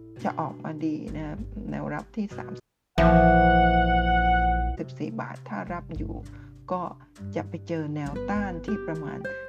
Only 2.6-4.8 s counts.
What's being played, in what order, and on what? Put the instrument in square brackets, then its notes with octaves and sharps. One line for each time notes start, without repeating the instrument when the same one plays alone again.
[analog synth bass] A#1 [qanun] E3 [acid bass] F3 [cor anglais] F#5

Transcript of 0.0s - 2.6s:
จะออกมาดีนะแนวรับที่